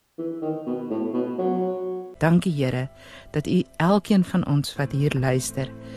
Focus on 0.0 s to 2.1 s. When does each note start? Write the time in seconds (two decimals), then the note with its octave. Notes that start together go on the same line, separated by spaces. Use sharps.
0.18 E3
0.41 D#3
0.66 B2
0.90 A2
1.13 B2
1.38 F#3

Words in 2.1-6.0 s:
Dankie Here dat U elkeen van ons wat hier luister